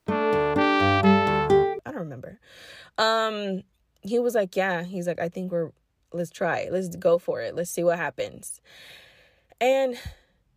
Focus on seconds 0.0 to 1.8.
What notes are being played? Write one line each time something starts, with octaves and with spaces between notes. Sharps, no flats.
A3 D4
D2
D4 G4
G2
G3 A4
D2
G4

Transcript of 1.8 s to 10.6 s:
I don't remember. Um, he was like, Yeah, he's like, I think we're let's try it. Let's go for it. Let's see what happens. And